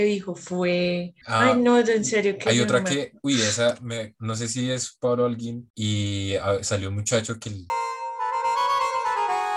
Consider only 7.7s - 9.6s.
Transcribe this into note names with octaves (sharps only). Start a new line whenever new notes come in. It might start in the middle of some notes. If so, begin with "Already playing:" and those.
Already playing: A#4 C5
A4 B4
A#4 C5
A#4 C5
B4 C#5
B4 C#5
A#4 C5
A#4 C5
A4 B4
G#4 A#4
F#4 G#4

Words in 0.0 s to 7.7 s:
dijo fue, Ah, ay no, en serio que Hay otra me que, uy, esa, me- no sé si es Pablo Holguín, y ah, salió un muchacho que